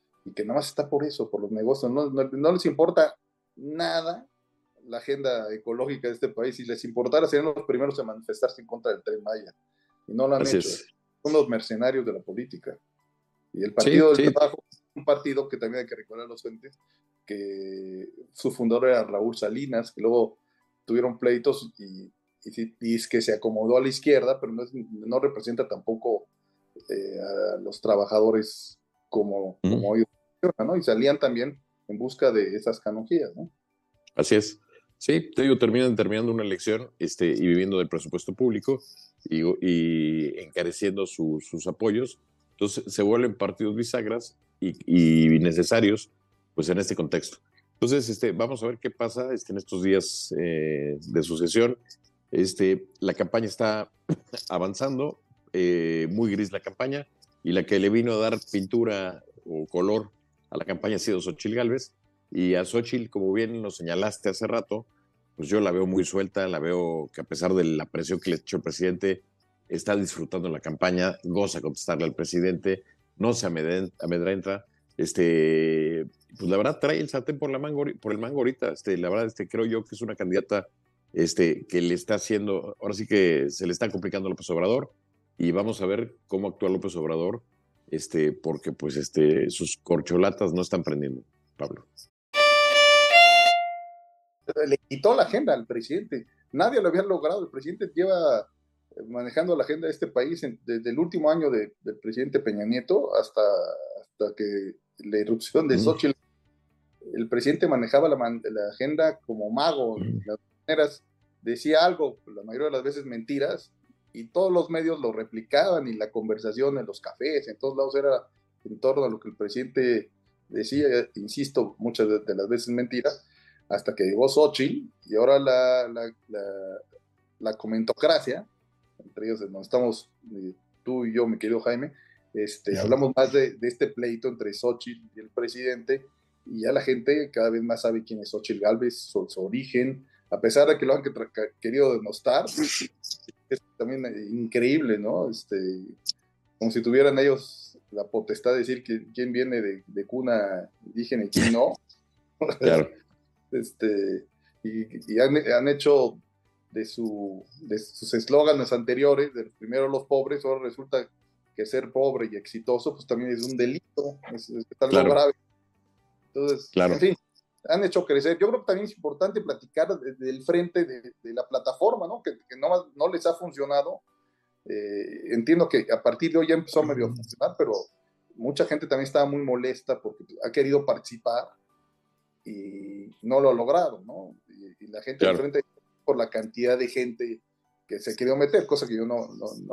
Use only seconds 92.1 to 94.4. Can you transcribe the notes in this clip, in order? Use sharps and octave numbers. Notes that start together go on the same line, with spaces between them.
D5
D5
F5